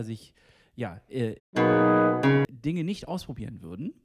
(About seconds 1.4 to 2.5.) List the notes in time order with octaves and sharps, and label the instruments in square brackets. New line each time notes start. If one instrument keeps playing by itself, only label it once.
[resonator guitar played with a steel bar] B2 [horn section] F#3 A#3 D#4 G#4 B4
[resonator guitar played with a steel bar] C#3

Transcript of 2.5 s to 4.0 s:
Dinge nicht ausprobieren würden.